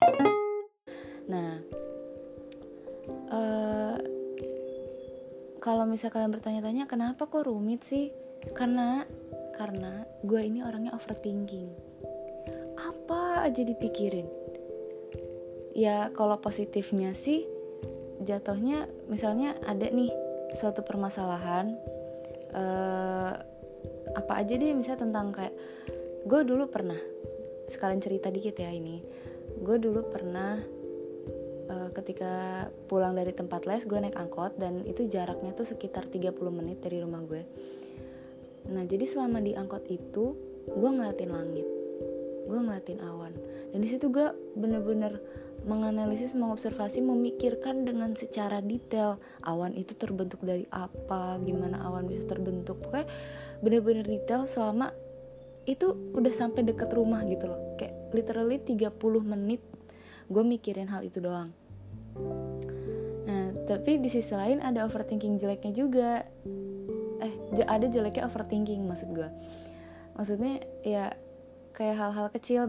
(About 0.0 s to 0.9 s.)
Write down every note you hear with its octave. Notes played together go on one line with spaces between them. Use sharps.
F5
C5
C#5
C#4
G#4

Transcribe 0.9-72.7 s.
Nah uh, kalau misal kalian bertanya-tanya kenapa kok rumit sih? Karena karena gue ini orangnya overthinking. Apa aja dipikirin? Ya kalau positifnya sih jatuhnya misalnya ada nih suatu permasalahan uh, apa aja deh misalnya tentang kayak gue dulu pernah sekalian cerita dikit ya ini. Gue dulu pernah uh, ketika pulang dari tempat les gue naik angkot dan itu jaraknya tuh sekitar 30 menit dari rumah gue nah jadi selama di angkot itu gue ngeliatin langit gue ngeliatin awan. Dan di situ gue bener-bener menganalisis, mengobservasi, memikirkan dengan secara detail awan itu terbentuk dari apa, gimana awan bisa terbentuk. Pokoknya bener-bener detail selama itu udah sampai deket rumah gitu loh. Kayak literally 30 menit gue mikirin hal itu doang. Nah, tapi di sisi lain ada overthinking jeleknya juga. Eh, ada jeleknya overthinking maksud gue. Maksudnya ya kayak hal-hal kecil.